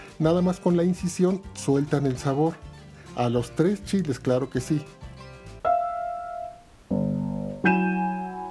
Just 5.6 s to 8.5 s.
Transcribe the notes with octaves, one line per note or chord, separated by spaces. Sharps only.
E5 F5 E6
G1
F#3 E4 G#5 G6 D#7 E7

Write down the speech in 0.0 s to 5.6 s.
Nada más con la incisión sueltan el sabor. A los tres chiles, claro que sí.